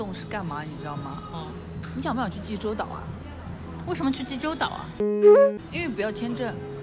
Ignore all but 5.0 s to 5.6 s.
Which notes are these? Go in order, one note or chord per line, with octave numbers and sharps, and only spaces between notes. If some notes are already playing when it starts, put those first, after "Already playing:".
Already playing: G#3
G#4
C#5